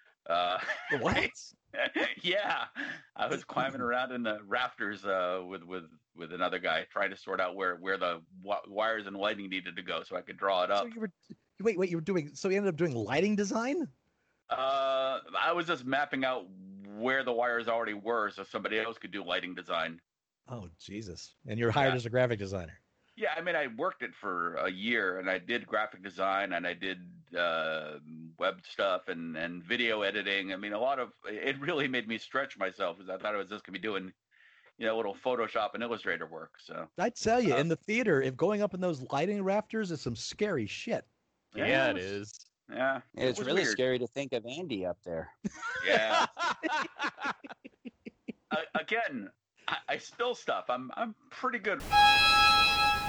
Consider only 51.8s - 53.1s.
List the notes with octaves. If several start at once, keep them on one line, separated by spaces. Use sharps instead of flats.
G#5 E6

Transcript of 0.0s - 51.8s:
Uh, What? yeah, I was climbing around in the rafters uh, with with with another guy trying to sort out where where the wi- wires and lighting needed to go so I could draw it so up. you were wait, wait, you were doing so you ended up doing lighting design? Uh, I was just mapping out where the wires already were so somebody else could do lighting design. Oh Jesus. And you're hired Yeah. as a graphic designer. Yeah, I mean, I worked it for a year, and I did graphic design, and I did uh, web stuff, and and video editing. I mean, a lot of it really made me stretch myself because I thought I was just gonna be doing, you know, little Photoshop and Illustrator work. So I'd tell you, Uh, in the theater, if going up in those lighting rafters is some scary shit. Yeah, it was- is. Yeah, it it's was really weird. scary to think of Andy up there. Yeah. uh, again, I, I spill stuff. I'm I'm pretty good.